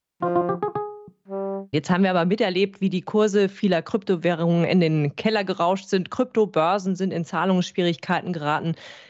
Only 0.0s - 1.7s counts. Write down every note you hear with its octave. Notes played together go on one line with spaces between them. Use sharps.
F3 F4
F4
G4
G#4
G#4
G3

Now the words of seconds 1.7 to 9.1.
Jetzt haben wir aber miterlebt, wie die Kurse vieler Kryptowährungen in den Keller gerauscht sind. Kryptobörsen sind in Zahlungsschwierigkeiten geraten.